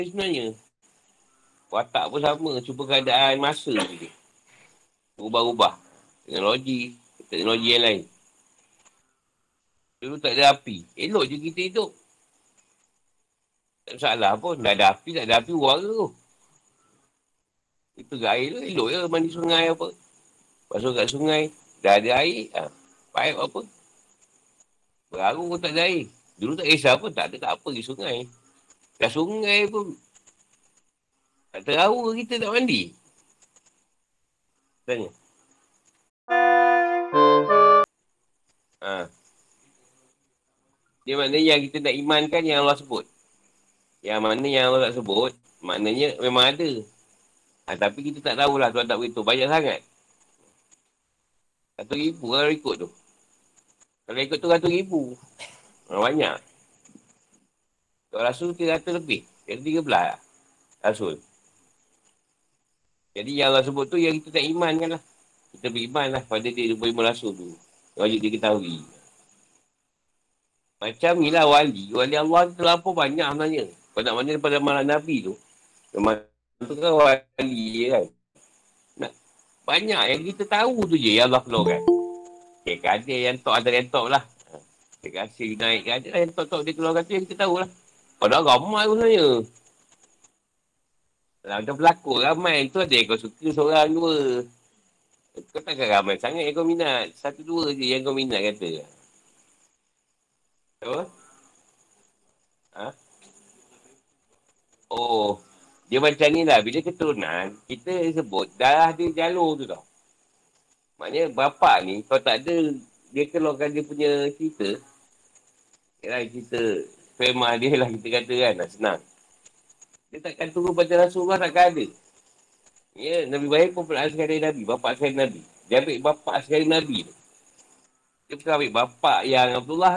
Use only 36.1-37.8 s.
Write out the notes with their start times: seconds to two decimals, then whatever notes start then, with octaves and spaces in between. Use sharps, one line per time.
36.31 B3 F4
37.14 D3 C5
37.50 G#3 D5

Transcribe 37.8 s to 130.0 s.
Ha. Dia maknanya yang kita nak imankan yang Allah sebut. Yang mana yang Allah tak sebut, maknanya memang ada. Ha, tapi kita tak tahulah Tuhan tak beritahu. Banyak sangat. Satu ribu kalau ikut tu. Kalau ikut tu satu ribu. Ha, banyak. Kalau Rasul tiga ratus lebih. Yang tiga belah Rasul. Jadi yang Allah sebut tu yang kita tak iman kan lah. Kita beriman lah pada dia beriman rasul tu. Wajib dia ketahui. Macam ni lah wali. Wali Allah tu terlalu banyak sebenarnya. Pada mana daripada malam Nabi tu. Memang tu kan wali kan. Nah, banyak yang kita tahu tu je yang Allah keluarkan. Okay, ada yang tok ada yang tok lah. Dia kasih naik ada yang tok-tok dia keluarkan tu yang kita tahu lah. Padahal ramai pun sebenarnya. Kalau macam pelakon ramai tu ada yang kau suka seorang dua. Kau takkan ramai sangat yang kau minat. Satu dua je yang kau minat kata. Apa? Ha? Oh. Dia macam ni lah. Bila keturunan, kita sebut darah dia jalur tu tau. Maknanya bapak ni, kalau tak ada, dia keluarkan dia punya cerita. Yalah cerita sperma dia lah kita kata kan. Senang. Dia takkan turun pada Rasulullah takkan ada. Ya, Nabi Ibrahim pun pernah sekali Nabi. Bapak sekali Nabi. Dia ambil bapak sekali Nabi tu. Dia bukan ambil bapak yang Abdullah